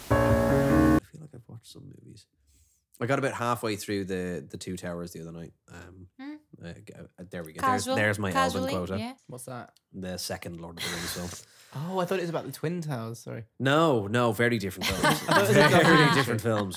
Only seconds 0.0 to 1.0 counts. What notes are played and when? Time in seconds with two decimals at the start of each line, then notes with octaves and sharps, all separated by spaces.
0.11 A#1 C#5
0.30 A#1
0.49 C#3
0.70 D#2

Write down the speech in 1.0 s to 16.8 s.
I feel like I've watched some movies. I got about halfway through the the Two Towers the other night. Um, uh, uh, there we go. There's, Casual, there's my Elven casually, quota. Yeah. What's that? The second Lord of the Rings film. Oh, I thought it was about the Twin Towers. Sorry. No, no, very different films. very different films.